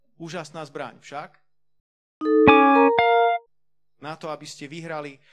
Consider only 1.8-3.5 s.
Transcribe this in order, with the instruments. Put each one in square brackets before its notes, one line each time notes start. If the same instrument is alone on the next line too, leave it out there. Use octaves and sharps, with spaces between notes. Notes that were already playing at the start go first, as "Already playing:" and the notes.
[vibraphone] D#4 A4
[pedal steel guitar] C#4 G#5 D6
[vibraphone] A#4 A#5
[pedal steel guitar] F5